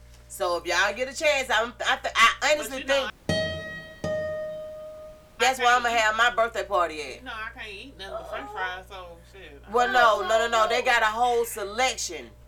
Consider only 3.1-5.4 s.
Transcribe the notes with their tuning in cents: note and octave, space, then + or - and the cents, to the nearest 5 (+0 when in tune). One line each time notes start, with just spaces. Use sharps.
D#5 +30
D#5 -10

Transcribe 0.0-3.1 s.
So if y'all get a chance, I'm, I, th- I honestly you know, think I